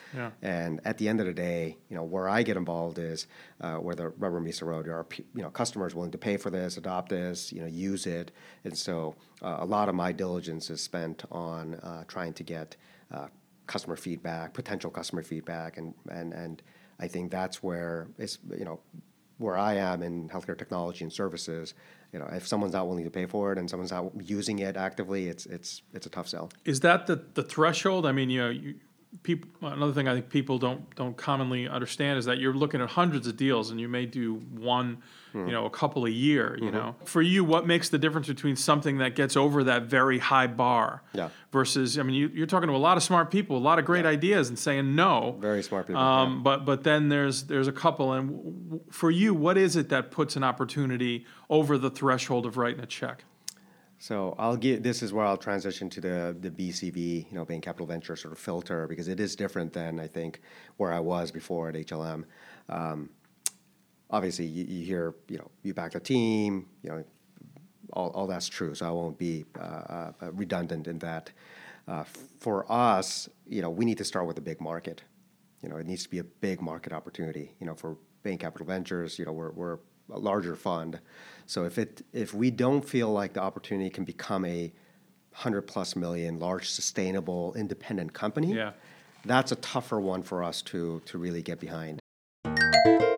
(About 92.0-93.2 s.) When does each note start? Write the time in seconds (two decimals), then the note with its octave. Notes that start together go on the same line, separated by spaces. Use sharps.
92.45 D#2
92.57 G6 A#6
92.73 E5 F5
92.85 E4 A4
93.00 A#4 C5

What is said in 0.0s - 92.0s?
Yeah. And at the end of the day, you know, where I get involved is uh, where the rubber meets the road. Are you know customers willing to pay for this, adopt this, you know, use it. And so uh, a lot of my diligence is spent on uh, trying to get uh, customer feedback, potential customer feedback, and and and I think that's where it's you know where I am in healthcare technology and services you know, if someone's not willing to pay for it and someone's not using it actively, it's it's it's a tough sell. Is that the the threshold? I mean, you know, you, people. Another thing I think people don't don't commonly understand is that you're looking at hundreds of deals and you may do one mm-hmm. you know, a couple a year, you mm-hmm. know. For you, what makes the difference between something that gets over that very high bar yeah. versus, I mean, you, are talking to a lot of smart people, a lot of great yeah. ideas, and saying no. Very smart people. Um, yeah. But but then there's there's a couple, and w- for you, what is it that puts an opportunity over the threshold of writing a check? So I'll get this is where I'll transition to the the BCV, you know, Bain Capital Venture sort of filter because it is different than I think where I was before at HLM. Um, obviously you, you, hear you know you back the team you know all, all that's true so i won't be uh, uh, redundant in that uh, for us you know we need to start with a big market you know, it needs to be a big market opportunity. You know, for Bain Capital Ventures, you know, we're, we're a larger fund. So if it if we don't feel like the opportunity can become a hundred plus million large sustainable independent company, Yeah. that's a tougher one for us to to really get behind.